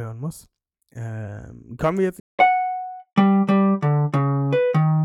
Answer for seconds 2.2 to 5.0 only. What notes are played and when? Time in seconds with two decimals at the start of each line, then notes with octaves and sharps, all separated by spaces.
2.40 F#5
3.18 G3
3.49 G3
3.82 D3
4.14 C#3
4.53 B4
4.74 D#3